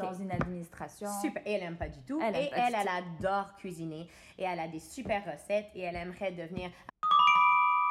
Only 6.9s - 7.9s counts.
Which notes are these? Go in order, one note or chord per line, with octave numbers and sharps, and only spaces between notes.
D#6
D6
B5
D7
B5